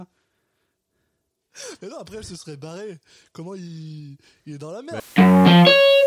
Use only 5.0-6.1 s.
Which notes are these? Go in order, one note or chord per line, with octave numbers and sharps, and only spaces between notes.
F#2
F3
C#5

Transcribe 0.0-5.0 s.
Hein. Mais non, après, elle se serait barrée. Comment il, il est dans la merde.